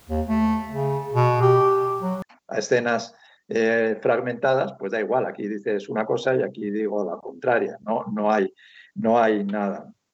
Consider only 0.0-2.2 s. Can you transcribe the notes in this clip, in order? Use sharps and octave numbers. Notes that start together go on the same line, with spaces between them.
D#2
A3
C#3
B2
G4
F#3